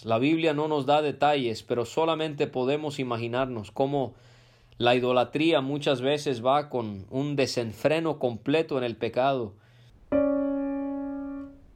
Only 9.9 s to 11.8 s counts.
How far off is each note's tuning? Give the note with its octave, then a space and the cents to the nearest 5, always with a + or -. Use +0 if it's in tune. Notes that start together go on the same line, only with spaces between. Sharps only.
C#4 +0 D5 +0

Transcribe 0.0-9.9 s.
La Biblia no nos da detalles, pero solamente podemos imaginarnos cómo la idolatría muchas veces va con un desenfreno completo en el pecado